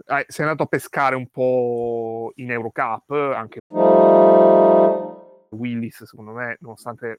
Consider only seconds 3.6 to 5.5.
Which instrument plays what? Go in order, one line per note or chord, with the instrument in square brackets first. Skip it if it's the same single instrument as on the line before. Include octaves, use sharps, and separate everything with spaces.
[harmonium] F3 G3 A3 D#4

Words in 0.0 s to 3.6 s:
è andato a pescare un po' in Eurocup anche